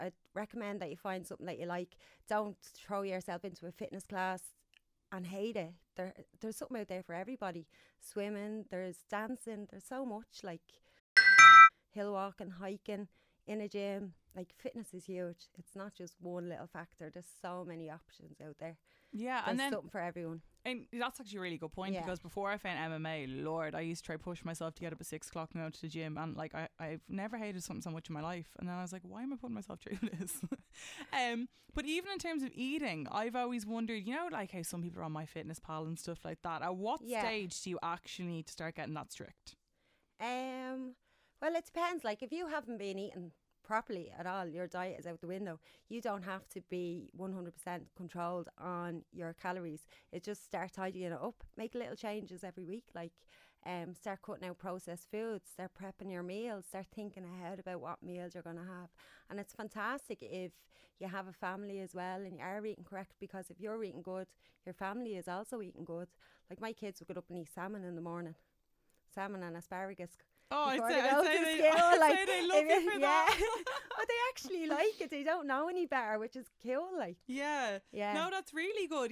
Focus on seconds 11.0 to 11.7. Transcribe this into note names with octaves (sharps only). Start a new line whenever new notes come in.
G6 B6
E6 B6 D7